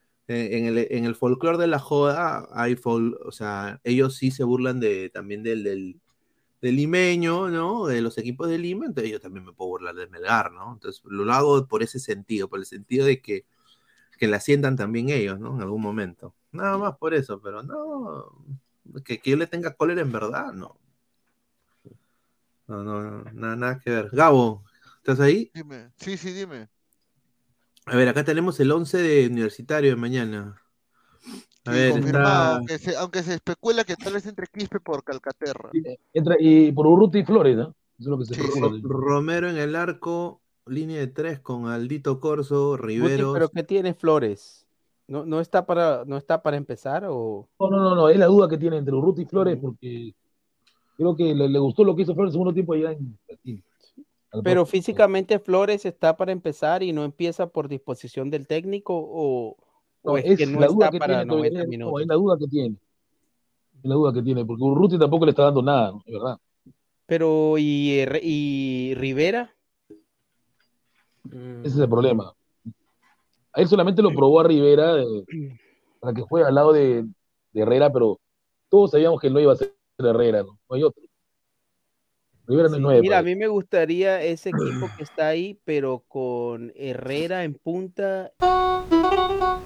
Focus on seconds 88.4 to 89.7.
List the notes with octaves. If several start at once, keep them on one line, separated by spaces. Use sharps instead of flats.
F#4
E4
F#4
G4
F#4
G4
F#4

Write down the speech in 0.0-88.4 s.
eh, en el, en el folclore de la joda hay, fol o sea, ellos sí se burlan de, también del, del del limeño, ¿no? De los equipos de Lima, entonces yo también me puedo burlar de Melgar, ¿no? Entonces lo hago por ese sentido, por el sentido de que, que la sientan también ellos, ¿no? En algún momento. Nada más por eso, pero no, que, que yo le tenga cólera en verdad, no. No, no, no nada, nada que ver. Gabo, ¿estás ahí? Dime, sí, sí, dime. A ver, acá tenemos el 11 de universitario de mañana. A Sí, ver, está... aunque, se, aunque se especula que tal vez entre Quispe por Calcaterra. Entra, y por Urruti y Flores, ¿no? Eso es lo que se Sí, Romero en el arco, línea de tres con Aldito Corso, Guti, Riveros. pero ¿qué tiene Flores? ¿No, no está para, no está para empezar o...? No, no, no, no, es la duda que tiene entre Urruti y Flores porque creo que le, le gustó lo que hizo Flores en el segundo tiempo allá en Brasil. Pero físicamente Flores está para empezar y no empieza por disposición del técnico o, No, o es, es que no está que para tiene todavía, 90 no, minutos. es la duda que tiene. Es la duda que tiene, porque Urruti tampoco le está dando nada, ¿no? Es verdad. Pero ¿y, y Rivera? Ese es el problema. A él solamente lo probó a Rivera para que juegue al lado de, de Herrera, pero todos sabíamos que él no iba a ser Herrera, ¿no? No hay otro. Rivera no es Sí, nueve. Mira, a mí me gustaría ese equipo que está ahí, pero con Herrera en punta